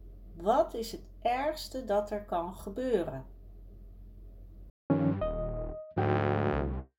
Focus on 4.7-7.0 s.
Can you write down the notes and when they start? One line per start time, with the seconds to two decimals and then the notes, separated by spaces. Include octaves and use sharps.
4.90 G2 D#3 F3 C#4
5.21 D#1 D#5
5.97 D2 G#2 F3 F#4 G5
6.53 C2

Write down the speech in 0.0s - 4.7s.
Wat is het ergste dat er kan gebeuren?